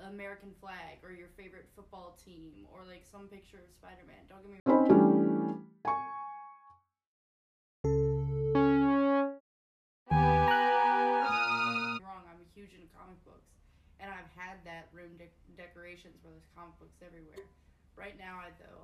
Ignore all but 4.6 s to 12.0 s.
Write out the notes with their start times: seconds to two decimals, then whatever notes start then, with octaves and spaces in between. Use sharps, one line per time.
4.66 C4 C#4 D#4 C5 B5
4.89 E3 G3 A3 C#4 D4 G4
5.85 G#5 C#6
7.84 C#2 C#3 A4
8.55 C#4
10.11 D#2 B3 G4 G#5
10.48 A#5 F#6
11.24 A#2 D#6 F6